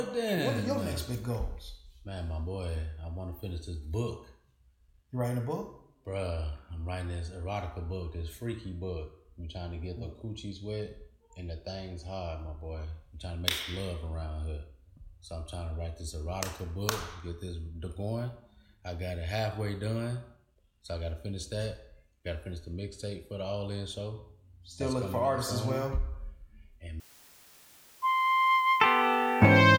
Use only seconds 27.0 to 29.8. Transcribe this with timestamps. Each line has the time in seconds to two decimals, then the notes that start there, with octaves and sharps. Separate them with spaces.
28.03 C6
28.81 B3 G4 A4
29.42 G#2 E3 C#4 C5 C#7